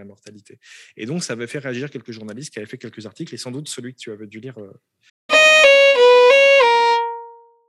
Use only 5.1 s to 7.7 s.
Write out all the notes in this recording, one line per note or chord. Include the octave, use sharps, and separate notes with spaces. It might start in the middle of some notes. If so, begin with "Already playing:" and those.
D#5
C#5
B4
C#5
A#4